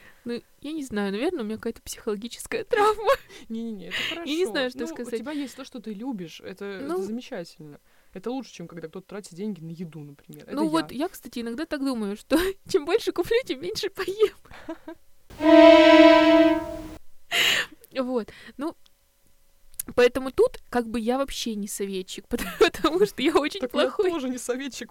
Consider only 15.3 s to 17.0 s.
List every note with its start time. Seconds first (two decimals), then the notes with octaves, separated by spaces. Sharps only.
15.44 D#4 E4